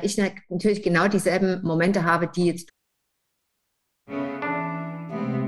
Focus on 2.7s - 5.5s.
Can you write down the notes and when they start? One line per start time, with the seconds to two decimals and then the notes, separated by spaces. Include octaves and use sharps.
4.08 C#3 A3 B3
4.42 E3 D4
5.11 C3 G#3 A3 B3 C4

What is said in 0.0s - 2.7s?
ich natürlich genau dieselben Momente habe, die jetzt